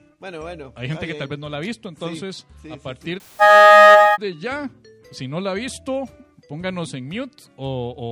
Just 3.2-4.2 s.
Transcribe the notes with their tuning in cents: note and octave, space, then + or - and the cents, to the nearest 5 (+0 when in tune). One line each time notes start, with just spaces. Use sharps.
D#5 +0 G#5 +0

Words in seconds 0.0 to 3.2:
Bueno, bueno. hay gente que tal vez no la ha visto, entonces Sí, sí, a sí, partir